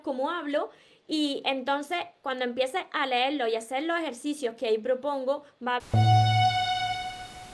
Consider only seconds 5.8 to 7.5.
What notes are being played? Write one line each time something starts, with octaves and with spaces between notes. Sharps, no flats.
A2 F#5